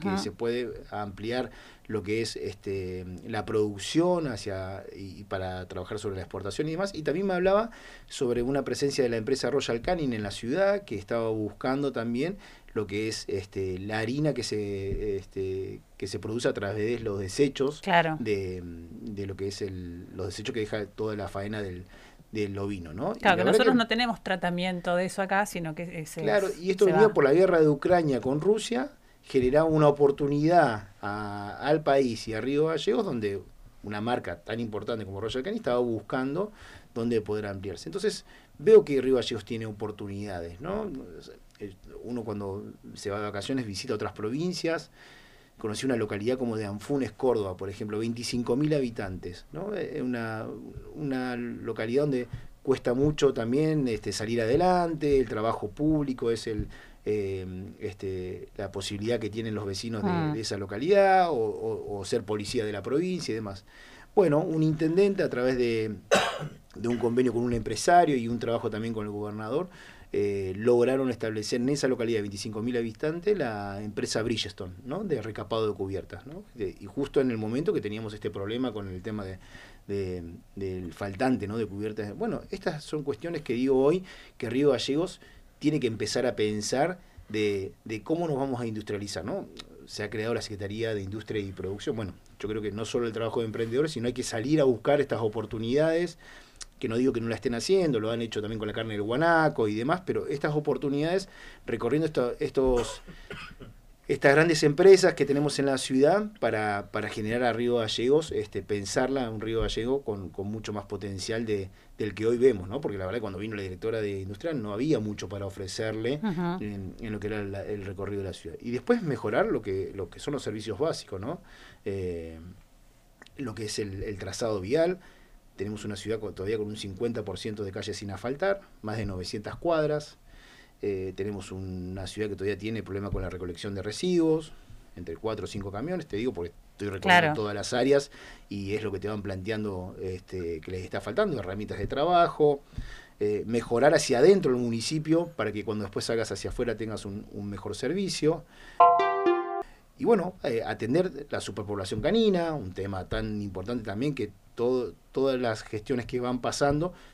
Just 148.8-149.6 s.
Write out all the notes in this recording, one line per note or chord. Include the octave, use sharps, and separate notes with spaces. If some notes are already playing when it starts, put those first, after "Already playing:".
Already playing: B4 F5 A5 C6
G4
F4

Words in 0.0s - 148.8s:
se puede ampliar lo que es este, la producción hacia y para trabajar sobre la exportación y demás. Y también me hablaba sobre una presencia de la empresa Royal Canin en la ciudad, que estaba buscando también lo que es este, la harina que se, este, que se produce a través de los desechos de, de, lo que es el, los desechos que deja toda la faena del, del ovino, ¿no? Claro, que nosotros no tenemos tratamiento de eso acá, sino que es, Claro, y esto venía por la guerra de Ucrania con Rusia, generaba una oportunidad al país y a Río Gallegos, donde una marca tan importante como Royal Canin estaba buscando dónde poder ampliarse. Entonces, veo que Río Gallegos tiene oportunidades, ¿no? Uno cuando se va de vacaciones visita otras provincias, conocí una localidad como de Anfunes, Córdoba, por ejemplo, 25.000 habitantes, ¿no? Es una, una localidad donde cuesta mucho también este, salir adelante, el trabajo público es el, eh, este, la posibilidad que tienen los vecinos de, ah. esa localidad o, ser policía de la provincia y demás. Bueno, un intendente a través de, de un convenio con un empresario y un trabajo también con el gobernador, eh, lograron establecer en esa localidad de 25.000 habitantes la empresa Bridgestone, ¿no? de recapado de cubiertas. ¿no? y justo en el momento que teníamos este problema con el tema de, del faltante ¿no? de cubiertas. Bueno, estas son cuestiones que digo hoy que Río Gallegos tiene que empezar a pensar de, de, cómo nos vamos a industrializar, ¿no? Se ha creado la Secretaría de Industria y Producción. Bueno, yo creo que no solo el trabajo de emprendedores, sino hay que salir a buscar estas oportunidades que no digo que no la estén haciendo, lo han hecho también con la carne del guanaco y demás, pero estas oportunidades, recorriendo estos, estas grandes empresas que tenemos en la ciudad para, para generar a Río Gallegos, este, pensarla un Río Gallego con, con mucho más potencial de, del que hoy vemos, ¿no? Porque la verdad cuando vino la directora de Industrial no había mucho para ofrecerle en, lo que era el recorrido de la ciudad. Y después mejorar lo que, lo que son los servicios básicos, ¿no? Eh, lo que es el, el trazado vial, tenemos una ciudad todavía con un 50% de calles sin asfaltar, más de 900 cuadras. Eh, tenemos una ciudad que todavía tiene problema con la recolección de residuos, entre 4 o 5 camiones, te digo porque estoy recorriendo todas las áreas y es lo que te van planteando este, que les está faltando, herramientas de trabajo, eh, mejorar hacia adentro el municipio para que cuando después salgas hacia afuera tengas un, mejor servicio.